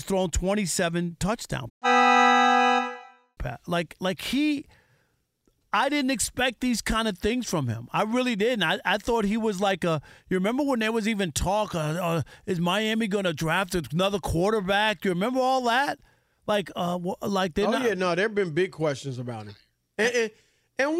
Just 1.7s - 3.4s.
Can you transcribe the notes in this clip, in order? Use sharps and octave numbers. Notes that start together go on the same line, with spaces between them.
B3 G5 G#5 B5 D#6 E6